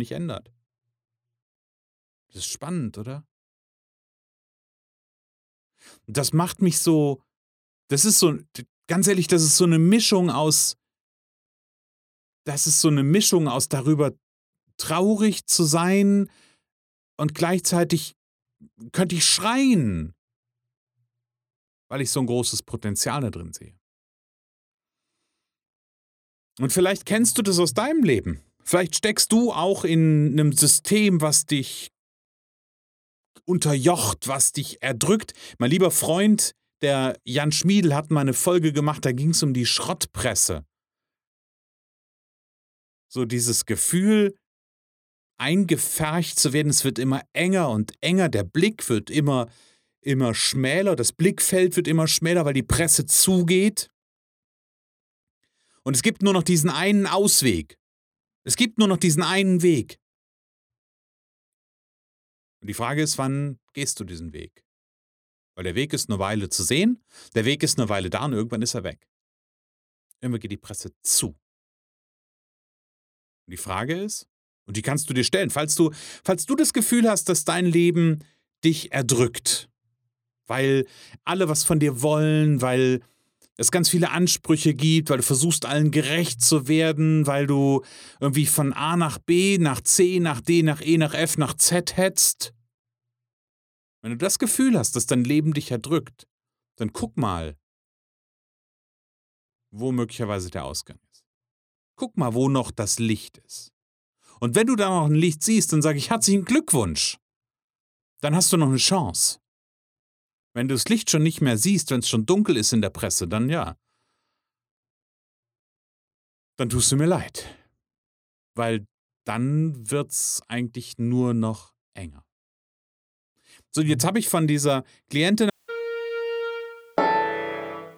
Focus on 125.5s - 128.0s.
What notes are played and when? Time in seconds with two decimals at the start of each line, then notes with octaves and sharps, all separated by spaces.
125.69 A#4
126.98 G2 C#3 E3 A4